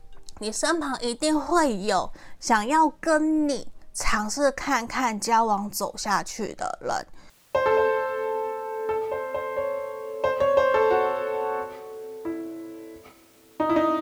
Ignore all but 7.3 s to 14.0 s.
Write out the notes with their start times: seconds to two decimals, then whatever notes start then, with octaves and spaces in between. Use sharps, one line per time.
7.55 C5
7.66 A4
7.77 C5
8.89 A4
9.12 C5
9.34 C5
9.57 C#5
10.24 C5
10.40 C#5
10.57 C5
10.74 A4
10.91 F#4
12.25 E4
13.60 D#4
13.70 E4
13.76 D#4